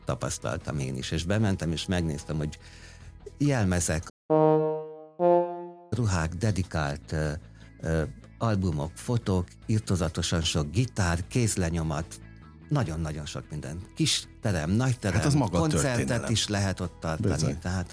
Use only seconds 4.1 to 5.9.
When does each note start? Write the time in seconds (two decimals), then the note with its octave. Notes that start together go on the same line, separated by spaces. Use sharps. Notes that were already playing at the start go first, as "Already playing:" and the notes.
4.30 D#3
5.20 F3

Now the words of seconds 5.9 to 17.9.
ruhák, dedikált albumok, fotók, irtozatosan sok gitár, kézlenyomat, nagyon-nagyon sok minden. Kis terem, nagy terem, hát az maga koncertet történelem. is lehet ott tartani, Bizony. tehát